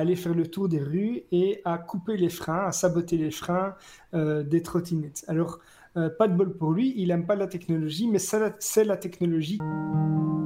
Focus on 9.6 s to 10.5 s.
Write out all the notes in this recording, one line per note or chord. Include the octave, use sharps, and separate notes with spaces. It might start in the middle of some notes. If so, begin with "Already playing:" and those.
Already playing: D#3 A#4
G3
D#3
F3